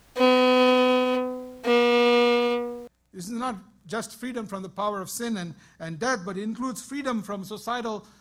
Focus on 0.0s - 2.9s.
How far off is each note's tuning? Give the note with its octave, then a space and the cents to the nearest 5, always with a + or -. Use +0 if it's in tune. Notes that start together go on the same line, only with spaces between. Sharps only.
B3 +40
B3 -45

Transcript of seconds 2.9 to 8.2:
This is not just freedom from the power of sin and, and death, but it includes freedom from societal